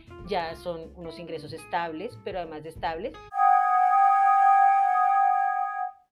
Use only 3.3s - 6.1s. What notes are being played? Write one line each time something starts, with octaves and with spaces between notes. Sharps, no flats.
F#5 G5 D#6 G#6